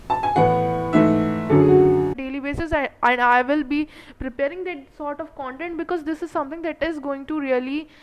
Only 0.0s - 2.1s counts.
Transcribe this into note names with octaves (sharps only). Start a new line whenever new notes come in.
A5
G#5
A2 E3 B3 F#5
G#2 E3 A3 E5
F#2 D3 F#3 A4
G#4
F#4